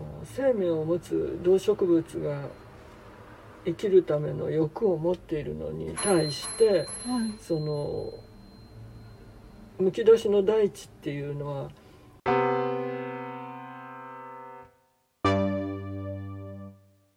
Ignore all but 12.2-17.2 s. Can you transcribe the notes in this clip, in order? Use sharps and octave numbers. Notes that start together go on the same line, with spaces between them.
C3 B3
G2 D5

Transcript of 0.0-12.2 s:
生命を持つ動植物が生きるための欲を持っているのに対して、はい、そのむき出しの大地っていうのは